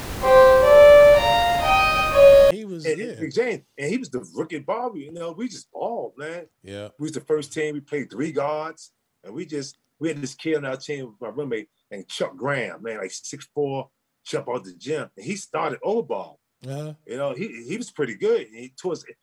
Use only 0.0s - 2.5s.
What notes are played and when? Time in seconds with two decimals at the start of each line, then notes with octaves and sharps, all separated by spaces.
0.22 G4 C5
0.62 A4 D5
1.16 F5 A#5
1.61 D#5 G5
2.11 C#5 D#5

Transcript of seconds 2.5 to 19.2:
he was and, yeah. and James, and he was the rookie Bobby. You know, we just balled, man. Yeah. We was the first team. We played three guards, and we just we had this kid on our team with my roommate and Chuck Graham, man, like six four, jump out the gym, and he started over ball. Uh-huh. You know, he he was pretty good. He tore his,